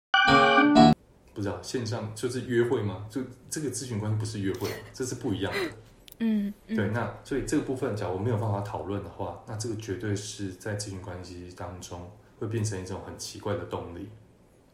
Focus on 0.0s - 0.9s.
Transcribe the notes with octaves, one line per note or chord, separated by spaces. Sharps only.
G5 D6 F#6
A#3 C#4 G#4
D4
D#2 E4 F#4